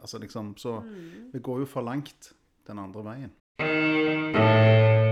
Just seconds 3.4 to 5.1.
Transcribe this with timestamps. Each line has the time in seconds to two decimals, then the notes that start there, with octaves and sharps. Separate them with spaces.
3.57 D#3
4.33 A2